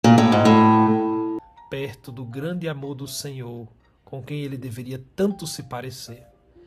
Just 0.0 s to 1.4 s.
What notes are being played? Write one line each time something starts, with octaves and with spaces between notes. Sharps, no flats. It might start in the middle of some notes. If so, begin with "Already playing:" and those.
A#2
A2
G#2
A2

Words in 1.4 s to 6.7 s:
perto do grande amor do Senhor, com quem ele deveria tanto se parecer.